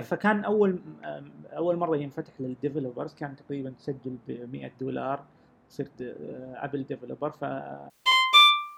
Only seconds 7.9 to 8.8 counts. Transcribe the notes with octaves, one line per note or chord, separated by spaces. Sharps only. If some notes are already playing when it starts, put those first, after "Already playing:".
C6
D6